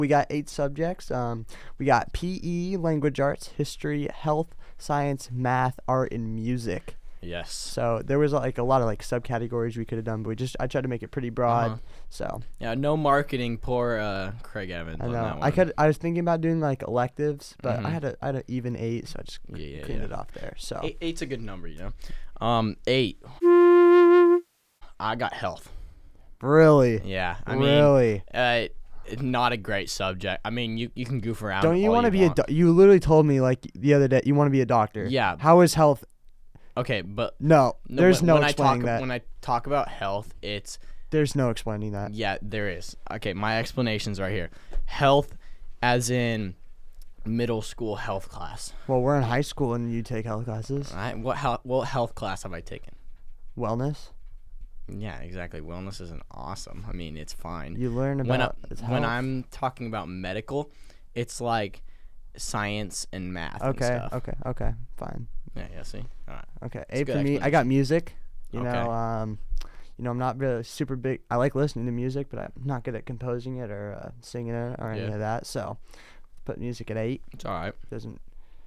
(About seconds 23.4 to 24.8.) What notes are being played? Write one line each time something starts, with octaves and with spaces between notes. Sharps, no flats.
F4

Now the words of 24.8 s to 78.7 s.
I got health. Really, Yeah, I mean, really. uh, not a great subject. I mean, you you can goof around. Don't you all want to be want. a? Do- you literally told me like the other day you want to be a doctor. Yeah. How is health? Okay, but No, there's when, no when I explaining talk that. when I talk about health, it's there's no explaining that. yeah, there is. Okay, my explanation's right here. Health, as in middle school health class. Well, we're in high school and you take health classes. I, what health what health class have I taken? Wellness. Yeah, exactly. Wellness isn't awesome. I mean, it's fine. You learn when I, about when. I'm talking about medical, it's like science and math. and Okay. stuff. Okay. Okay. Fine. Yeah. Yeah. See. All right. Okay. a Eight for me. I got music. You Okay. know. Um. You know, I'm not really super big. I like listening to music, but I'm not good at composing it or uh, singing it or any Yeah. of that. So, put music at eight. It's all right. Doesn't.